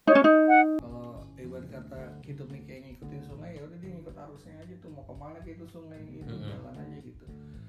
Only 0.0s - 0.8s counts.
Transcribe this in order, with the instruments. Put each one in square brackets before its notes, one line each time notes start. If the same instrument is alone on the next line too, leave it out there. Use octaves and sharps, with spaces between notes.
[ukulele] D#4 [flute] C#5
[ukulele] C#4
D#4
[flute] F#5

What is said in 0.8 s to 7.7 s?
Kalau ibarat kata hidupnya kayak ngikutin sungai ya udah dia ngikut arusnya aja tuh mau ke mana kayak itu sungai gitu jalan aja gitu.